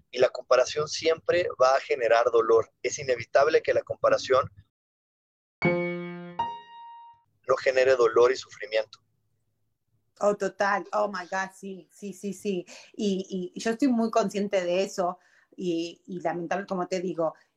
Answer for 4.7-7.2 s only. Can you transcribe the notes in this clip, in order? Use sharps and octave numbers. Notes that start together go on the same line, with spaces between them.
F3 C#7
A#5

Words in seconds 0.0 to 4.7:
Y la comparación siempre va a generar dolor. Es inevitable que la comparación